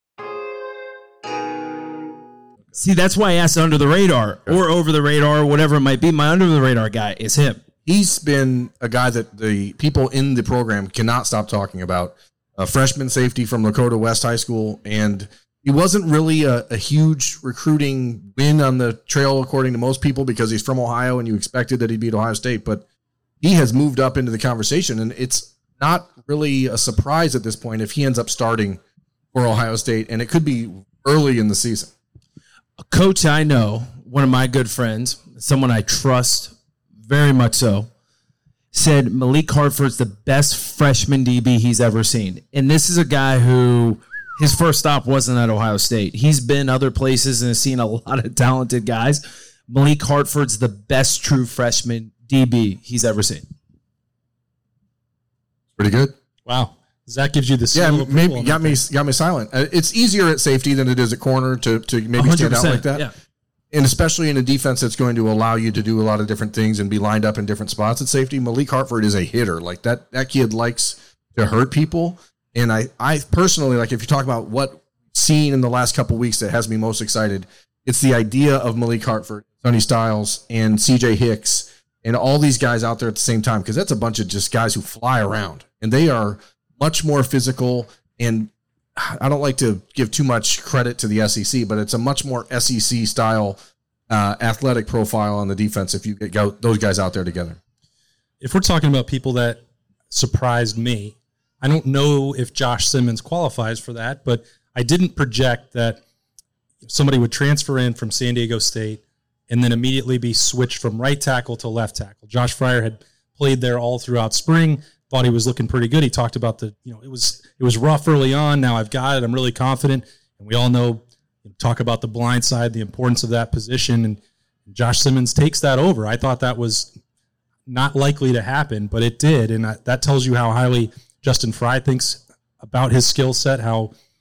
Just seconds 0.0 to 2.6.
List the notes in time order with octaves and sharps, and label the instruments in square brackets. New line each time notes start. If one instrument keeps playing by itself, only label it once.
[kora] F4 G#4 C#5 [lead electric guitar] C5
[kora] B2 B4 F#5 [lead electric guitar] D#3 [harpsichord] G#4 A#5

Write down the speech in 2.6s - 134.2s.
See, that's why I asked under the radar or over the radar or whatever it might be. My under the radar guy is him. He's been a guy that the people in the program cannot stop talking about. A freshman safety from Lakota West High School, and he wasn't really a, a, huge recruiting win on the trail, according to most people, because he's from Ohio and you expected that he'd beat Ohio State. But he has moved up into the conversation, and it's not really a surprise at this point if he ends up starting for Ohio State, and it could be early in the season a coach I know, one of my good friends, someone I trust very much so, said Malik Hartford's the best freshman DB he's ever seen. And this is a guy who his first stop wasn't at Ohio State. He's been other places and has seen a lot of talented guys. Malik Hartford's the best true freshman DB he's ever seen. Pretty good. Wow. That gives you the yeah. Maybe got me got me silent. Uh, it's easier at safety than it is at corner to to maybe stand out like that. Yeah. And especially in a defense that's going to allow you to do a lot of different things and be lined up in different spots at safety. Malik Hartford is a hitter. Like that that kid likes to hurt people. And I I personally like if you talk about what seen in the last couple weeks that has me most excited, it's the idea of Malik Hartford, Sonny Styles, and CJ Hicks, and all these guys out there at the same time because that's a bunch of just guys who fly around and they are much more physical and I don't like to give too much credit to the SEC, but it's a much more SEC style uh, athletic profile on the defense if you get go, those guys out there together. If we're talking about people that surprised me, I don't know if Josh Simmons qualifies for that, but I didn't project that somebody would transfer in from San Diego State and then immediately be switched from right tackle to left tackle. Josh Fryar had played there all throughout spring thought he was looking pretty good. He talked about the, you know, it was it was rough early on. Now I've got it. I'm really confident. And we all know, talk about the blind side, the importance of that position, and Josh Simmons takes that over. I thought that was not likely to happen, but it did, and that tells you how highly Justin Frye thinks about his skill set, how